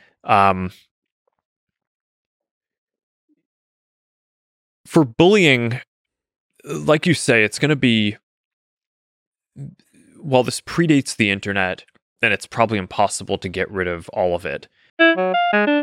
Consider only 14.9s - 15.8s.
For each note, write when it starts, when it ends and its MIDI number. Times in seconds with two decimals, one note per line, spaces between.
15.00 15.11 64
15.17 15.32 54
15.34 15.49 77
15.53 15.65 56
15.67 15.79 62